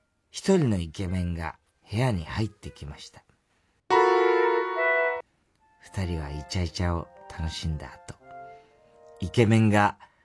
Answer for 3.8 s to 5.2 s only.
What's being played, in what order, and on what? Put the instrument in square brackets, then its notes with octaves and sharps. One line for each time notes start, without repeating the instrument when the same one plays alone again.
[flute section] F4 A4 A#4 [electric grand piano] F#4 A#5 B5
[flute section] B4 E5